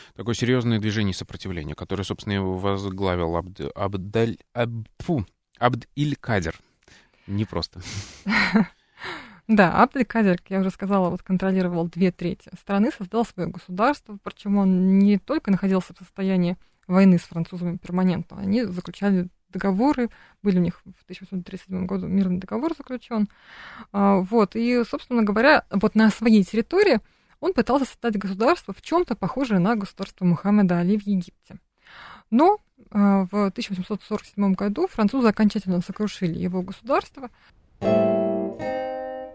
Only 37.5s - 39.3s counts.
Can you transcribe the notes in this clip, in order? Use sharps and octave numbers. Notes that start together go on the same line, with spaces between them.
A2 G3 A#3 C5 E5
C4 D#4